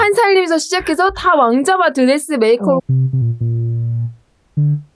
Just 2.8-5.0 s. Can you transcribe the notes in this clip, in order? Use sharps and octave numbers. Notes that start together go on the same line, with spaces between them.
C3
C3
A#2
A#2
D3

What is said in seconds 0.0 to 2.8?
한살림에서 시작해서 다 왕자와 드레스 메이커로